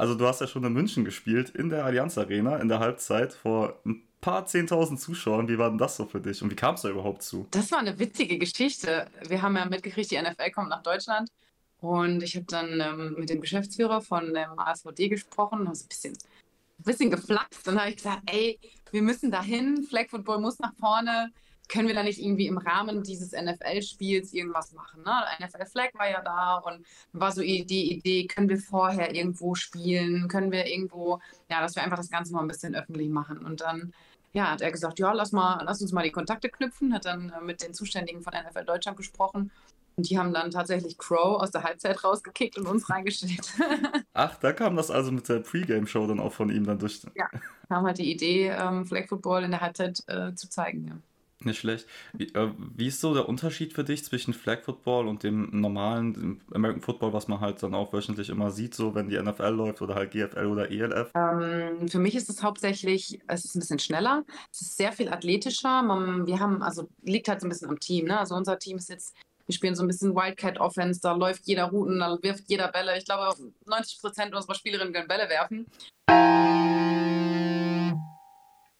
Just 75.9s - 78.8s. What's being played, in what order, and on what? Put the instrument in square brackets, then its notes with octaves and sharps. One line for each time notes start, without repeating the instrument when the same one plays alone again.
[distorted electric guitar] F3 C5 [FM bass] E4 [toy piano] G4 F5 [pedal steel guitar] G5 G#5 A#5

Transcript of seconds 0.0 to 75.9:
Also du hast ja schon in München gespielt, in der Allianz Arena, in der Halbzeit vor ein paar 10.000 Zuschauern. Wie war denn das so für dich und wie kam es da überhaupt zu? Das war eine witzige Geschichte. Wir haben ja mitgekriegt, die NFL kommt nach Deutschland. Und ich habe dann ähm, mit dem Geschäftsführer von dem ASVD gesprochen, also ein bisschen bisschen geflaxt. Dann habe ich gesagt, ey, wir müssen dahin, Flag Football muss nach vorne. Können wir da nicht irgendwie im Rahmen dieses NFL-Spiels irgendwas machen? Ne? NFL Flag war ja da und war so die Idee, können wir vorher irgendwo spielen? Können wir irgendwo, ja, dass wir einfach das Ganze mal ein bisschen öffentlich machen. Und dann ja, hat er gesagt, ja, lass mal, lass uns mal die Kontakte knüpfen, hat dann äh, mit den Zuständigen von NFL Deutschland gesprochen und die haben dann tatsächlich Crow aus der Halbzeit rausgekickt und uns reingestellt. Ach, da kam das also mit der Pre-Game-Show dann auch von ihm dann durch. Ja, haben halt die Idee, ähm, Flag Football in der Halbzeit äh, zu zeigen. Ja. Nicht schlecht. Wie, äh, wie, ist so der Unterschied für dich zwischen Flag Football und dem normalen dem American Football, was man halt dann auch wöchentlich immer sieht, so wenn die NFL läuft oder halt GFL oder ELF? Ähm, für mich ist es hauptsächlich, es ist ein bisschen schneller, es ist sehr viel athletischer. Man, wir haben, also liegt halt so ein bisschen am Team. Ne? Also unser Team ist jetzt wir spielen so ein bisschen Wildcat-Offense, da läuft jeder Routen, da wirft jeder Bälle. Ich glaube, 90 Prozent unserer Spielerinnen können Bälle werfen.